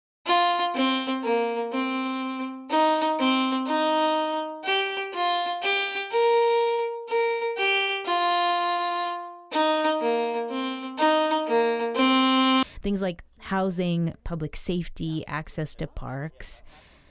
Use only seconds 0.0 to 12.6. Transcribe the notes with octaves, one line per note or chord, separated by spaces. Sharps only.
F4
C4
A#3
C4
D#4
C4
D#4
G4
F4
G4
A#4
A#4
G4
F4
D#4
A#3
C4
D#4
A#3
C4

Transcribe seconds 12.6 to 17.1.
Things like housing, public safety, access to parks.